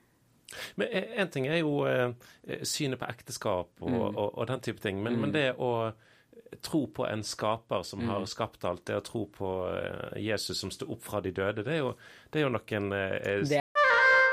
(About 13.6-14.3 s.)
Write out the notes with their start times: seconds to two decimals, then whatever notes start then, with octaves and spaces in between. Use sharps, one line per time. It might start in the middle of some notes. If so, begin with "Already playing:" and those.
13.76 D5
13.84 C5
13.91 A#4
13.99 C5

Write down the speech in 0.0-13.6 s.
Men En ting er jo eh, synet på ekteskap og, mm. og, og, den type ting, men, mm. men det å tro på en skaper som mm. har skapt alt, det å tro på eh, Jesus som sto opp fra de døde, det er jo, det er jo noen eh,